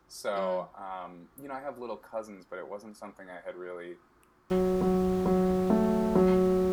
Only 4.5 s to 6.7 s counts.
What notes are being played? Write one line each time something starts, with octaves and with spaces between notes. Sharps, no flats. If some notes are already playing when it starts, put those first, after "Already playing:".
Already playing: F#3
F#3
F#3
A3
F#3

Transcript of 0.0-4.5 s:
So, mm. um, you know, I have little cousins, but it wasn't something I had really